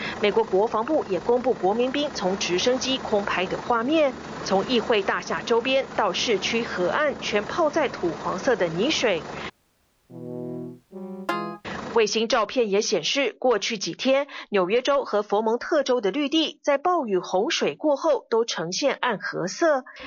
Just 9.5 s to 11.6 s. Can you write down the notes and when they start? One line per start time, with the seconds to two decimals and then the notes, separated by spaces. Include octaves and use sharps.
10.09 B2 E3
10.92 F#3 G3
11.29 E3 G#3 F4 G#4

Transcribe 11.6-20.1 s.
卫星照片也显示，过去几天，纽约州和佛蒙特州的绿地在暴雨洪水过后都呈现暗褐色。